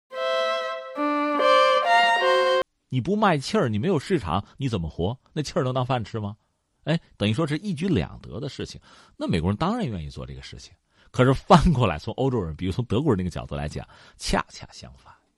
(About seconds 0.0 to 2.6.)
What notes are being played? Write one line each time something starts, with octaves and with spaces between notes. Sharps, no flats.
C5 E5
D4
C5 D5
F5 A#5
F#4 C5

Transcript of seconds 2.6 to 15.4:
你不卖气儿，你没有市场，你怎么活？那气儿能当饭吃吗？哎，等于说是一举两得的事情。那美国人当然愿意做这个事情。可是翻过来，从欧洲人，比如从德国人那个角度来讲，恰恰相反。